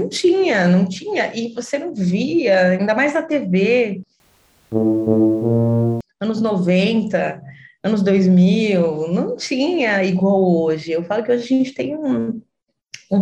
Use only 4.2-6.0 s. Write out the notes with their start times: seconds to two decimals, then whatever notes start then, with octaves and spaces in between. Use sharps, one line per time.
4.73 A2
5.07 A2
5.42 A#2